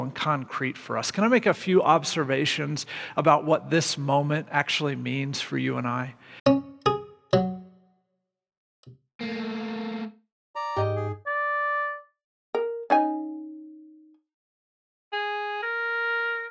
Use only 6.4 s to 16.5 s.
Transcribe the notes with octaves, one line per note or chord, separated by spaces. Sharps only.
C#4
G#4
F#3
A3 A#3
D5 A#5
G#2 G4 D#5
G#4
D5
A#4
C#4 D#4 G#5
G#4
A#4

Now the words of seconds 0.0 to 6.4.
and concrete for us. Can I make a few observations about what this moment actually means for you and I?